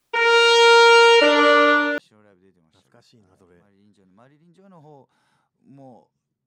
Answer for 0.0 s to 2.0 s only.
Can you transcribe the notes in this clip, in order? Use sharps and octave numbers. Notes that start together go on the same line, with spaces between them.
A#4
D4